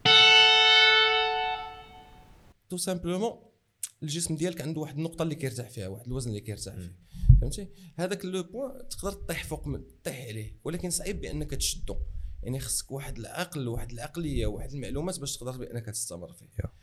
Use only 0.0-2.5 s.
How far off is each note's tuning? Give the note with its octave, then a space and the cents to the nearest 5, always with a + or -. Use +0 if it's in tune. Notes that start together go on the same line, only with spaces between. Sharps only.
A4 +0 F#5 +0